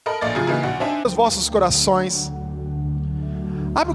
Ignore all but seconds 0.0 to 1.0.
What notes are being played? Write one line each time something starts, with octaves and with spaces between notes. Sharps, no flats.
A4 A#4 D#5 B5
A#1 A3 A#3 D5 D#5 A6
C#3 F#3 F4 G#4
C#3 E3 A#3 D#4
A#1 F#4
C4 D4 D#4 C5 E5 G#5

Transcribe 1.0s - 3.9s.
os vossos corações. Abre